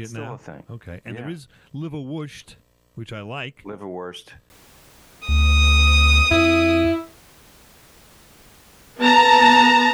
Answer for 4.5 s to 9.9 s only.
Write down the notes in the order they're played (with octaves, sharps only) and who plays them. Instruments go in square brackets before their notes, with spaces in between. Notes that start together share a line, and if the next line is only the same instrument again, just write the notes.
[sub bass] D2 [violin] D#6
[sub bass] F2 [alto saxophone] E4
[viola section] B3 A5 A#5